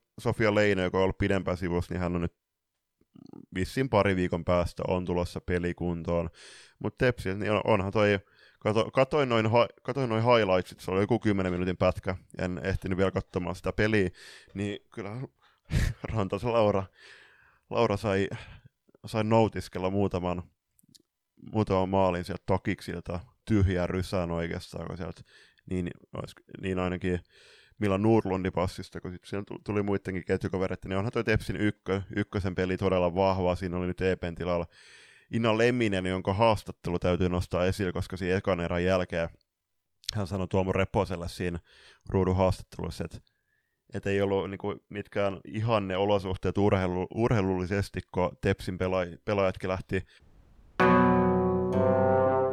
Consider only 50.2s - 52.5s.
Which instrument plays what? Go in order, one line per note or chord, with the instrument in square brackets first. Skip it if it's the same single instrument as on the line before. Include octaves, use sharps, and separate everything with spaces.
[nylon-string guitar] F2 B3 [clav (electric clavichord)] B2 F#3
[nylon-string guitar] G2 [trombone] C3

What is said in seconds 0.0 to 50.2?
Sofia Leino, joka on ollut pidempään sivussa, niin hän on nyt vissiin pari viikon päästä on tulossa pelikuntoon. Mutta Tepsi, niin on, onhan toi, kato, katoin, noin, katoin noin highlightsit, se oli joku 10 minuutin pätkä, en ehtinyt vielä katsomaan sitä peliä, niin kyllä Rantas Laura, Laura sai, sai noutiskella muutaman, muutaman maalin sieltä tokiksilta tyhjää rysään oikeastaan, kun sieltä niin, niin ainakin Milan Nurlundi passista, kun sitten tuli muidenkin ketjukavereita, niin onhan toi Tepsin ykkö, ykkösen peli todella vahva, siinä oli nyt EPn tilalla Inna Lemminen, jonka haastattelu täytyy nostaa esille, koska siinä ekan erän jälkeen hän sanoi Tuomo Reposelle siinä ruudun haastattelussa, että että ei ollut niin kuin, mitkään ihanne olosuhteet urheilu, urheilullisesti, kun Tepsin pelaaj- pelaajatkin lähti,